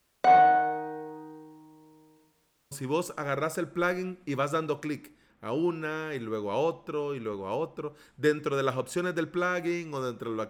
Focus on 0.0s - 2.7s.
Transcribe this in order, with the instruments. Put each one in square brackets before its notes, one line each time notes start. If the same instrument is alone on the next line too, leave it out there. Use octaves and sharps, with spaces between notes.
[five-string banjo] D#3 F#5